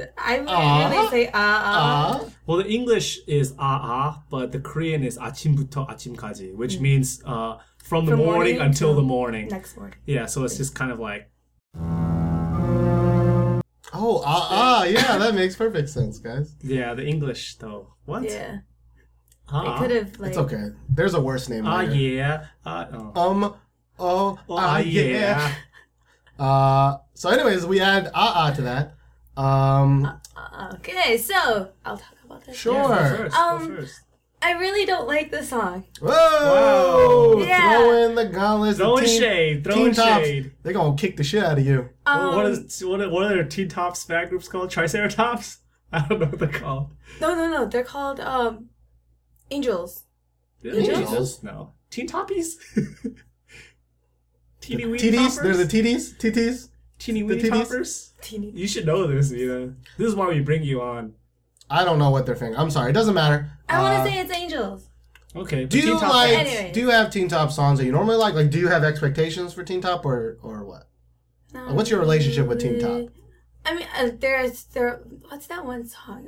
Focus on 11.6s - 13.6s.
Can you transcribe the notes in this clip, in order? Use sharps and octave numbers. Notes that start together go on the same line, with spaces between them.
G#1 E2
B1 F3